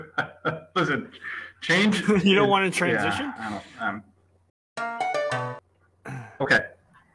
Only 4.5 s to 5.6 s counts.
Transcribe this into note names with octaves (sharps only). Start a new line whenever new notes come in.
A#3
F#5
D5
B2